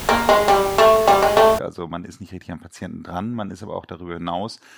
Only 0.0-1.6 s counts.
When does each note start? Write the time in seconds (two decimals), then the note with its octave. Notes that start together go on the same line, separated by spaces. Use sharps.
0.09 A#3
0.29 G#3
0.48 G3
0.78 A3
1.08 G3
1.22 G#3
1.37 A3